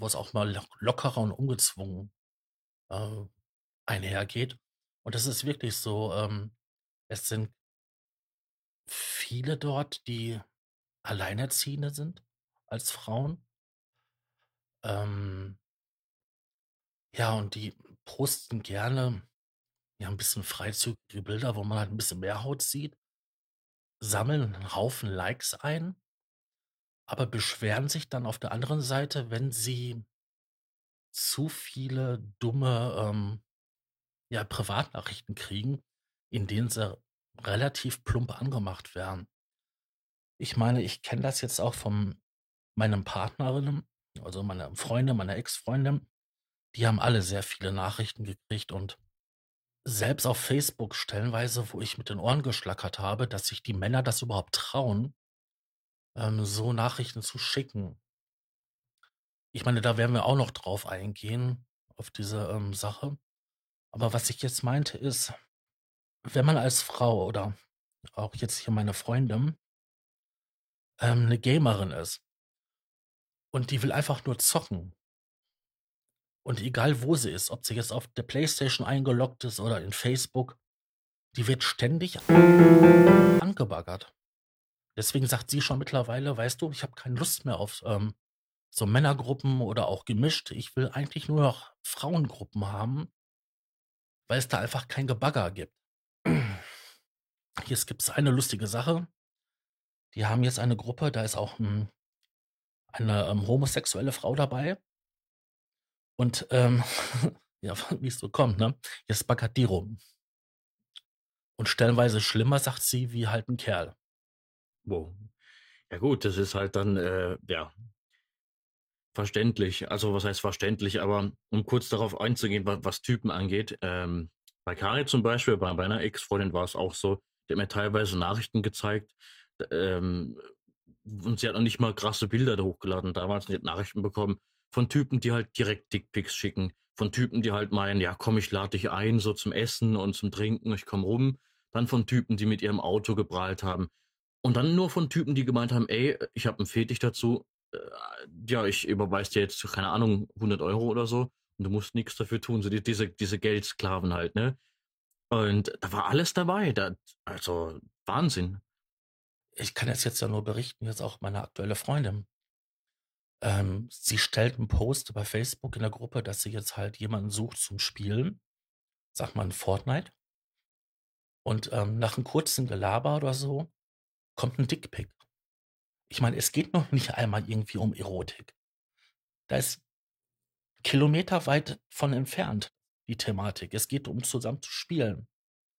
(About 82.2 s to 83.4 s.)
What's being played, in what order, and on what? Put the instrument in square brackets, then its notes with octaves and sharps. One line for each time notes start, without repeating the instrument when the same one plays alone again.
[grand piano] E3
F3
E3
F3
G3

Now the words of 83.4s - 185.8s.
angebaggert. Deswegen sagt sie schon mittlerweile, weißt du, ich habe keine Lust mehr auf ähm, so Männergruppen oder auch gemischt. Ich will eigentlich nur noch Frauengruppen haben, weil es da einfach kein Gebagger gibt. Hier gibt es eine lustige Sache. Die haben jetzt eine Gruppe, da ist auch ein, eine ähm, homosexuelle Frau dabei. Und ähm, ja, wie es so kommt, ne? Jetzt baggert die rum. Und stellenweise schlimmer, sagt sie, wie halt ein Kerl. Wow. Ja gut, das ist halt dann, äh, ja, verständlich. Also was heißt verständlich, aber um kurz darauf einzugehen, was, was Typen angeht, ähm, bei Kari zum Beispiel, bei meiner Ex-Freundin war es auch so, die hat mir teilweise Nachrichten gezeigt, ähm, und sie hat noch nicht mal krasse Bilder da hochgeladen damals, sie hat Nachrichten bekommen von Typen, die halt direkt Dickpics schicken, von Typen, die halt meinen, ja komm, ich lade dich ein, so zum Essen und zum Trinken, ich komm rum. Dann von Typen, die mit ihrem Auto geprahlt haben. Und dann nur von Typen, die gemeint haben, ey, ich habe einen Fetisch dazu, äh, ja, ich überweise dir jetzt, keine Ahnung, 100 Euro oder so und du musst nichts dafür tun. So die, diese, diese Geldsklaven halt, ne? Und da war alles dabei. Da, also Wahnsinn. Ich kann es jetzt ja nur berichten, jetzt auch meine aktuelle Freundin. Ähm, sie stellt einen Post bei Facebook in der Gruppe, dass sie jetzt halt jemanden sucht zum Spielen. Sag mal Fortnite. Und ähm, nach einem kurzen Gelaber oder so kommt ein Dickpick. Ich meine, es geht noch nicht einmal irgendwie um Erotik. Da ist kilometerweit von entfernt die Thematik. Es geht um zusammen zu spielen.